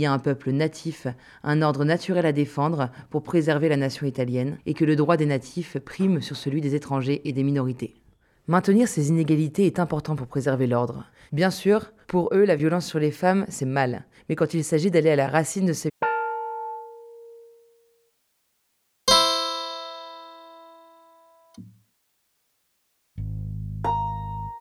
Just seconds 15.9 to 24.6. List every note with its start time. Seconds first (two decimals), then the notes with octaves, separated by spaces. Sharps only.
16.02 A#4 A5
19.08 E4 C5
23.18 G#1
23.84 A#5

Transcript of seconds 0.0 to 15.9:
a un peuple natif, un ordre naturel à défendre pour préserver la nation italienne, et que le droit des natifs prime sur celui des étrangers et des minorités. Maintenir ces inégalités est important pour préserver l'ordre. Bien sûr, pour eux, la violence sur les femmes, c'est mal, mais quand il s'agit d'aller à la racine de ces